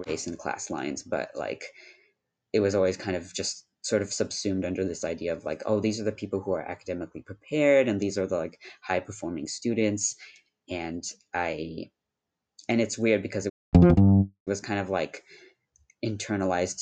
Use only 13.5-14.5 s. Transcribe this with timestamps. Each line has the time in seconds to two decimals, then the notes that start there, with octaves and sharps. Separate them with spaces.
13.75 F2
13.82 F3
13.90 E2
13.97 G2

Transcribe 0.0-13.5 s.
race and class lines but like it was always kind of just sort of subsumed under this idea of like oh these are the people who are academically prepared and these are the like high performing students. And i and it's weird because it